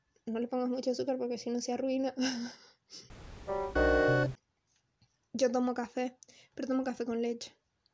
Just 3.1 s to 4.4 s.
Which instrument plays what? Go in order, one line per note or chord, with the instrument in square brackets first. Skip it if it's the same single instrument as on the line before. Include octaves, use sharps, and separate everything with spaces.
[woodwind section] F#3 G3
[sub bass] B1 [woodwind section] D#3 [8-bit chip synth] D4 C5 D5 [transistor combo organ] F#4
[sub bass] C3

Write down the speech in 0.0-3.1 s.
no le pongas mucho azúcar porque si no se arruina.